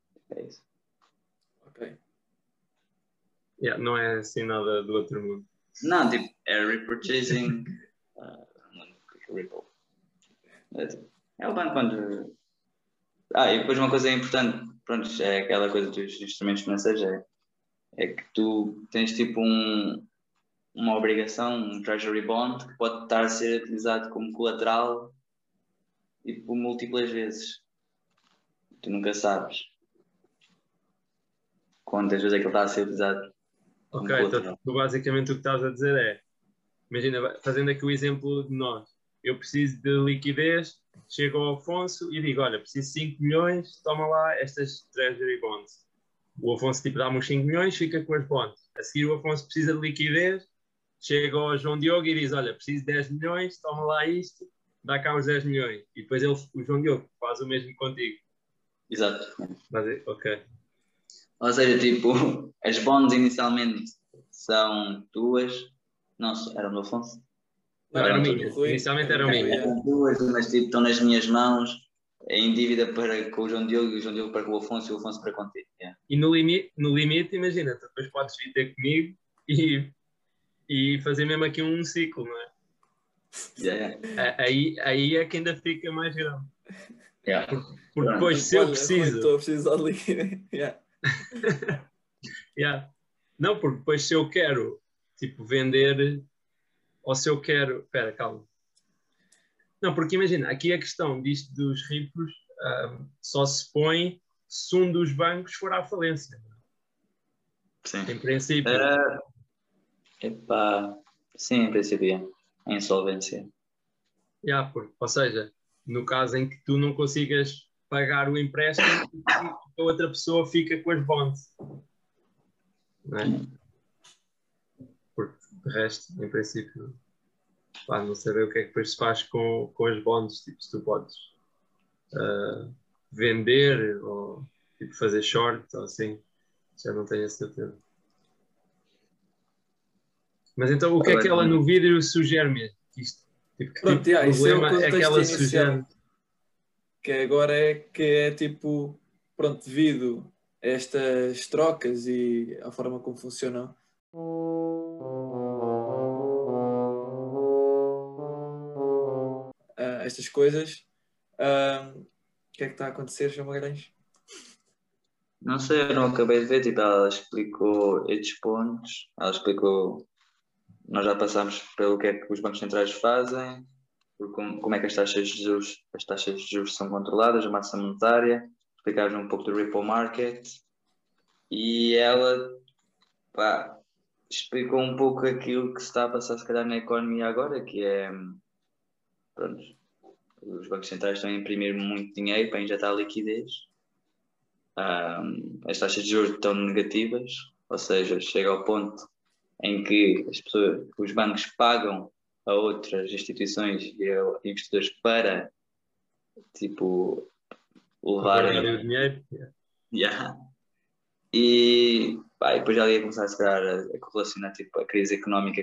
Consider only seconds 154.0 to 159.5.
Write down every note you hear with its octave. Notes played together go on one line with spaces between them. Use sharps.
E3
C3
B2
A#2
C3
C#3
B2
C3
C#3
D3
C#3
C3